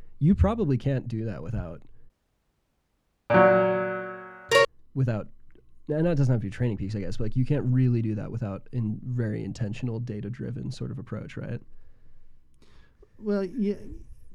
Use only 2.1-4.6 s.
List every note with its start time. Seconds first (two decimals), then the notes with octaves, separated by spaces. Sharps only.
3.30 A#2 F#3
4.51 A#4 C#5